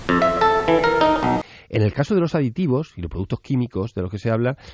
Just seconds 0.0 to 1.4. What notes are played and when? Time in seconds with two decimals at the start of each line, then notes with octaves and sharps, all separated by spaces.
0.09 F2
0.22 E5
0.41 A4
0.68 E3
0.84 A#4
1.01 D#4
1.23 B1